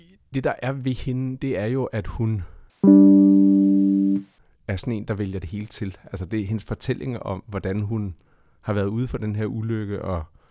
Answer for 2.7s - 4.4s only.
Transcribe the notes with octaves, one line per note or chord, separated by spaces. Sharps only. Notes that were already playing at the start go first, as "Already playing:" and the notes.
G3 D4